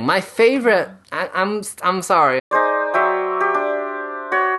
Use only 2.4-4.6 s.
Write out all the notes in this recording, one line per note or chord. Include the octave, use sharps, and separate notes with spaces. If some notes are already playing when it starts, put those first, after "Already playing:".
D#4 G#4 C5 D5
F#3 E5 G5
G4
D4
F#4 C#5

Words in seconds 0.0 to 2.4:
My favorite. I, I'm I'm sorry.